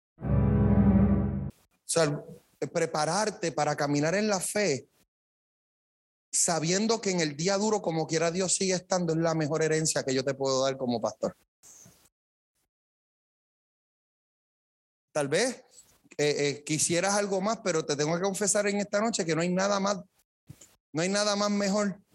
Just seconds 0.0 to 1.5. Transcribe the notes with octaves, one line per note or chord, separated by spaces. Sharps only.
C#2 F#2 A2 C#3 E3 G3